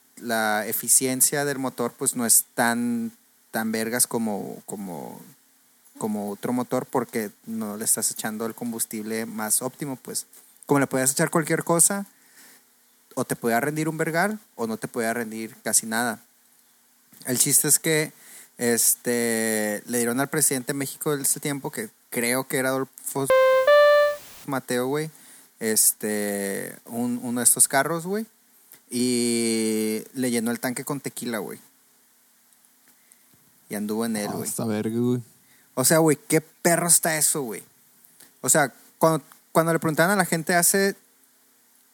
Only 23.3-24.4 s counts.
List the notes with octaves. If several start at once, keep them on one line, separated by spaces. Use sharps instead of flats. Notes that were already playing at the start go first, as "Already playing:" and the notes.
Already playing: C5
D5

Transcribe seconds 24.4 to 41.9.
Mateo, güey, este, un- uno de estos carros, güey, y le llenó el tanque con tequila, güey. Y anduvo en él, Ah, güey. Hasta verga, güey. O sea, güey, ¿qué perro está eso, güey? O sea, cuando, cuando le preguntaban a la gente hace,